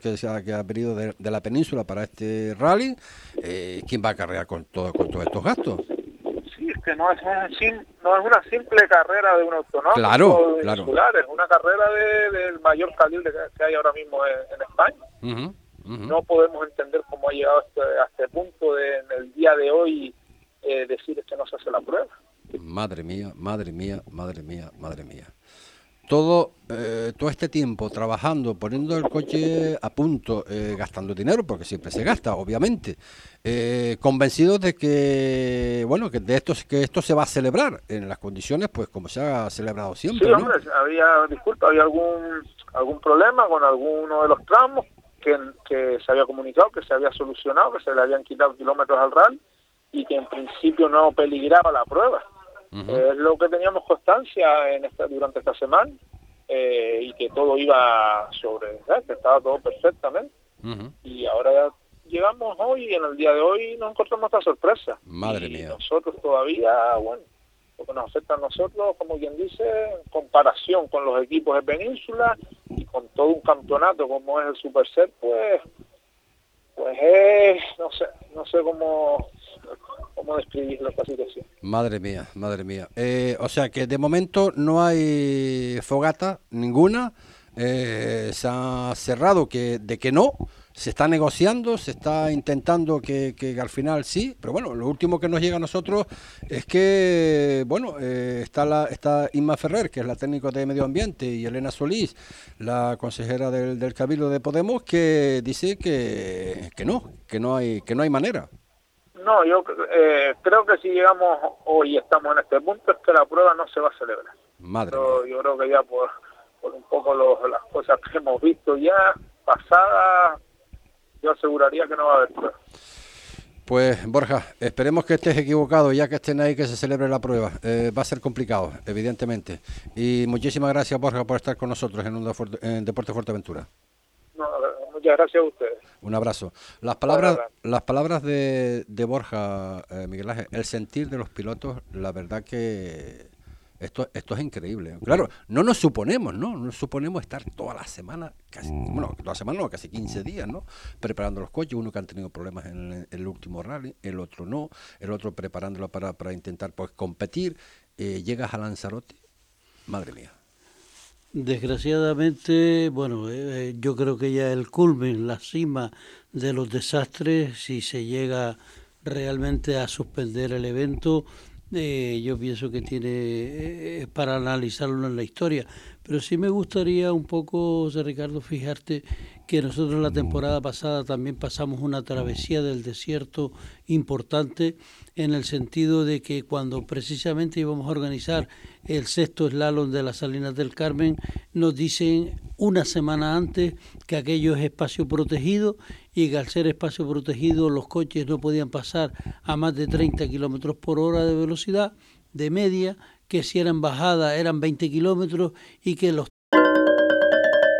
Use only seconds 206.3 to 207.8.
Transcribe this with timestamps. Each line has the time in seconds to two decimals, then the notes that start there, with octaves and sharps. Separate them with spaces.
206.53 D#4 F#4 B4 C#5 D#5
206.65 C#5
206.75 C#5
206.87 D5
206.98 D5
207.10 C#5
207.22 D5
207.32 C#5 D#5
207.44 D#5
207.53 D5
207.63 C#5 D#5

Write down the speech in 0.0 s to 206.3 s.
que, se ha, que ha venido de, la península para este rally. Eh, ¿Quién va a cargar con, todo, con todos estos gastos? Sí, es que no es, no es una simple carrera de un autonómico. Claro, claro. Es una carrera del mayor calibre que, hay ahora mismo en, España. No podemos entender cómo ha llegado hasta, este punto de en el día de hoy eh, decir que no se hace la prueba. Madre mía, madre mía, madre mía, madre mía. Todo, eh, todo este tiempo trabajando, poniendo el coche a punto, eh, gastando dinero, porque siempre se gasta, obviamente, convencidos de que, bueno, que de esto, que esto se va a celebrar en las condiciones, pues como se ha celebrado siempre. Sí, hombre, había, disculpa, había algún, algún problema con alguno de los tramos, que, se había comunicado, que se había solucionado, que se le habían quitado kilómetros al RAL y que en principio no peligraba la prueba. Es lo que teníamos constancia en esta, durante esta semana eh, y que todo iba sobre, que estaba todo perfectamente. Y ahora ya llegamos hoy y en el día de hoy nos encontramos esta sorpresa. Madre mía. Nosotros todavía, bueno, lo que nos afecta a nosotros, como quien dice, en comparación con los equipos de Península y con todo un campeonato como es el Super Set, pues, pues es, no sé, no sé cómo, cómo describir la situación. Madre mía, madre mía. Eh, o sea que de momento no hay fogata ninguna, eh, se ha cerrado que de que no se está negociando, se está intentando que, al final sí, pero bueno, lo último que nos llega a nosotros es que, bueno, eh, está, la, está Inma Ferrer, que es la técnica de medio ambiente, y Elena Solís, la consejera del, del Cabildo de Podemos, que dice que, que no, que no hay, que no hay manera. No, yo eh, creo que si llegamos hoy estamos en este punto es que la prueba no se va a celebrar. Madre. yo creo que ya por, por un poco las cosas que hemos visto ya pasadas yo aseguraría que no va a haber Pues Borja, esperemos que estés equivocado, ya que estén ahí que se celebre la prueba. Eh, va a ser complicado, evidentemente. Y muchísimas gracias Borja por estar con nosotros en, un en Deporte Fuerteventura. No, muchas gracias a ustedes. Un abrazo. Las palabras, las palabras de, de Borja, eh, Miguel Ángel, el sentir de los pilotos, la verdad que esto, esto es increíble. Claro, no nos suponemos, ¿no? No nos suponemos estar toda la semana, casi, mm. bueno, toda la semana no, casi 15 días, ¿no? Preparando los coches, uno que han tenido problemas en el, último rally, el otro no, el otro preparándolo para, para intentar pues competir. Eh, llegas a Lanzarote, madre mía. Desgraciadamente, bueno, eh, eh, yo creo que ya el culmen, la cima de los desastres, si se llega realmente a suspender el evento, eh, yo pienso que tiene eh, para analizarlo en la historia. Pero sí me gustaría un poco, José Ricardo, fijarte que nosotros la temporada pasada también pasamos una travesía del desierto importante en el sentido de que cuando precisamente íbamos a organizar el sexto slalom de las Salinas del Carmen, nos dicen una semana antes que aquello es espacio protegido y que al ser espacio protegido los coches no podían pasar a más de 30 kilómetros por hora de velocidad de media que si eran bajadas eran 20 kilómetros y que los